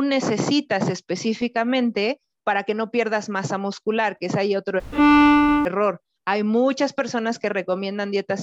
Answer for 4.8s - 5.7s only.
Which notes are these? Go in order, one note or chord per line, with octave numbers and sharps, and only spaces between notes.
D4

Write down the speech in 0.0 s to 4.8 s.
necesitas específicamente para que no pierdas masa muscular, que es ahí otro